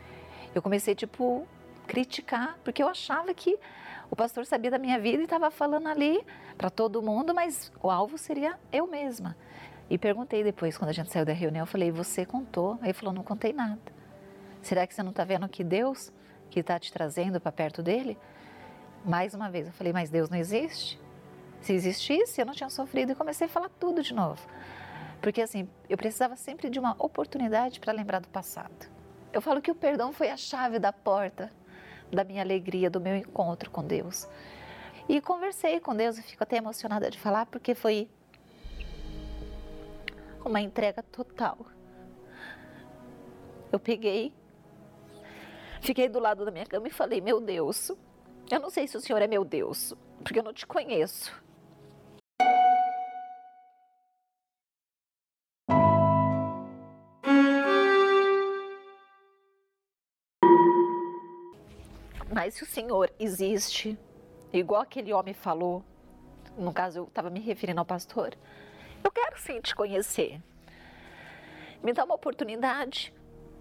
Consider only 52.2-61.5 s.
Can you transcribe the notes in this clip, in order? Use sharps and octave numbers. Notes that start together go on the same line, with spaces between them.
F#5
G#1 E5 B5
C#4
G4
F4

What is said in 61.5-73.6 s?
Mas se o Senhor existe, igual aquele homem falou, no caso eu estava me referindo ao pastor, eu quero sim te conhecer. Me dá uma oportunidade.